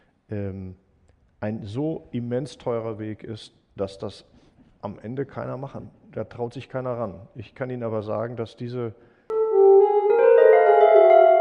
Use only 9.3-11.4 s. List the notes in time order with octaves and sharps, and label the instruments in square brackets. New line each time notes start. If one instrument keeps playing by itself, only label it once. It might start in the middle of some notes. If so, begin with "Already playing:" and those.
Already playing: [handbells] A4
[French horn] G4
G#4
[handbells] A#4
C5
B4
[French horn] A4 [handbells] D#5
[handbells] F5
[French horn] G#4 [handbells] F5
[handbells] E5
[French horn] F#4 [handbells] E5
[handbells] F5